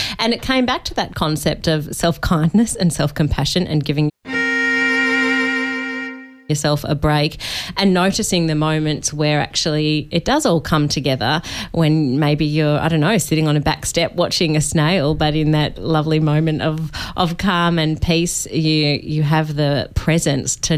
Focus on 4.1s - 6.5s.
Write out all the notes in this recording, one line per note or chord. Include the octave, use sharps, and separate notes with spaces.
C4 A#4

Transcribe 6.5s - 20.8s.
yourself a break and noticing the moments where actually it does all come together when maybe you're, I don't know, sitting on a back step watching a snail, but in that lovely moment of, of calm and peace, you, you have the presence to